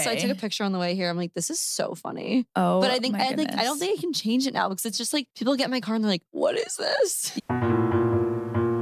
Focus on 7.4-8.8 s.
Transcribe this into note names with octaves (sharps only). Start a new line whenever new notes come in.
B2
A#2
A2
A#2
A#2
A#2